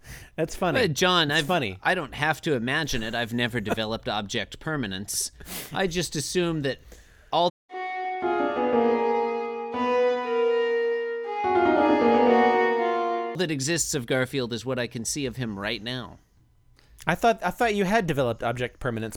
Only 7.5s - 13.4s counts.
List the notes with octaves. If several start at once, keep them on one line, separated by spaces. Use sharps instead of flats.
F#4
F4 G#4
D4
B3
A#3 G#4
B3 B4
A#4
G#4
F#4
F4
D#4
D4 G#4
D4
A#3
B3
A#3 F#4
F4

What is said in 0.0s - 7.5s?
That's funny. But John, It's I've, funny. I don't have to imagine it. I've never developed object permanence. I just assume that all